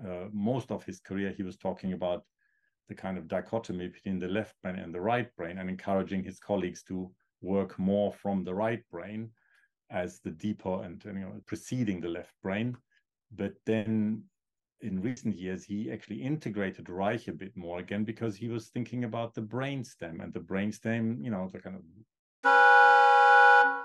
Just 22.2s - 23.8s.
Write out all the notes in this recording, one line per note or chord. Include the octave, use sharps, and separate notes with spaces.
C#4 B4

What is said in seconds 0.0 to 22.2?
Uh, most of his career, he was talking about the kind of dichotomy between the left brain and the right brain and encouraging his colleagues to work more from the right brain as the deeper and you know preceding the left brain but then in recent years he actually integrated reich a bit more again because he was thinking about the brainstem and the brainstem you know the kind of